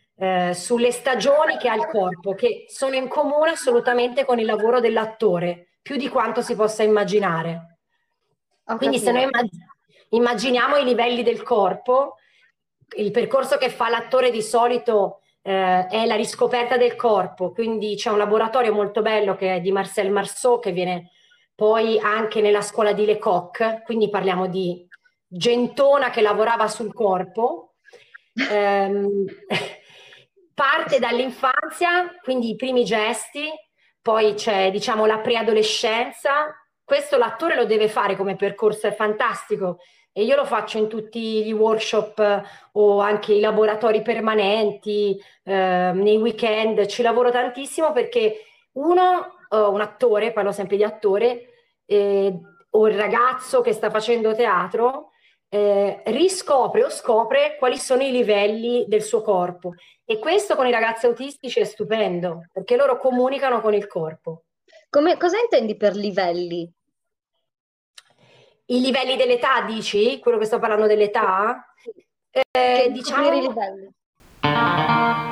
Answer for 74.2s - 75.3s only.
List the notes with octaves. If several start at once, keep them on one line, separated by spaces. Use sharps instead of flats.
D3
A#3
F3
D#3
A#3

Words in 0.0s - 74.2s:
uh, sulle stagioni che ha il corpo, che sono in comune assolutamente con il lavoro dell'attore, più di quanto si possa immaginare. Ho Quindi capito. se noi immag- immaginiamo i livelli del corpo, il percorso che fa l'attore di solito è la riscoperta del corpo, quindi c'è un laboratorio molto bello che è di Marcel Marceau che viene poi anche nella scuola di Lecoq, quindi parliamo di gentona che lavorava sul corpo, ehm, parte dall'infanzia, quindi i primi gesti, poi c'è diciamo la preadolescenza, questo l'attore lo deve fare come percorso, è fantastico. E io lo faccio in tutti gli workshop o anche i laboratori permanenti, eh, nei weekend, ci lavoro tantissimo perché uno, uh, un attore, parlo sempre di attore, eh, o il ragazzo che sta facendo teatro eh, riscopre o scopre quali sono i livelli del suo corpo. E questo con i ragazzi autistici è stupendo, perché loro comunicano con il corpo. Come, cosa intendi per livelli? I livelli dell'età, dici? Quello che sto parlando dell'età? Eh, diciamo, scoprire i livelli.